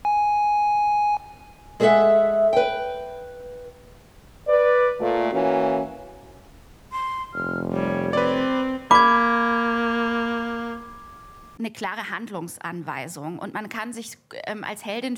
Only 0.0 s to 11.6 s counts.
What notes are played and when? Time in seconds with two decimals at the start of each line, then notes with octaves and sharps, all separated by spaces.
0.05 G#5
1.80 G#3 G#4 A4 D5 E5 F#5
2.53 B4 G5
4.47 B4 D5
5.00 A#2 A3
5.31 E3 A#3 C#4 F#4
6.92 C6
7.34 F1 F6
7.73 G3 C#5
8.13 C4 B4 D5
8.91 A#3 B5 D6 G#6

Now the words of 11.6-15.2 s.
eine klare Handlungsanweisung und man kann sich ähm, als Heldin